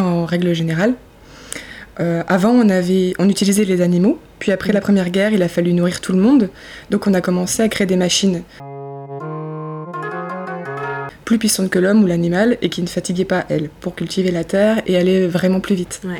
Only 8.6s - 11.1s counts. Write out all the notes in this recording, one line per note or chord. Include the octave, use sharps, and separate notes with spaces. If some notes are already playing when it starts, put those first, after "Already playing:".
Already playing: C#3 G#4
C#3
D#3 F4
F3
D#3 F4
G#4
F3 F#4
F#3 F4
F3 F#4
C#3 G#4
G#4
A#4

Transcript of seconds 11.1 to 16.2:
plus puissantes que l'homme ou l'animal et qui ne fatiguaient pas elles, pour cultiver la terre et aller vraiment plus vite